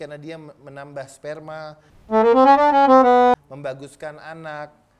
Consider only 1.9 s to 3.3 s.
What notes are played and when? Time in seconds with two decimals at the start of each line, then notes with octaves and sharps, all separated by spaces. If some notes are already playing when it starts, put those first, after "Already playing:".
2.11 A3
2.22 A#3
2.34 C4
2.44 C#4
2.56 D4
2.72 C#4
2.88 C4
3.03 B3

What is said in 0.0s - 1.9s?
karena dia menambah sperma,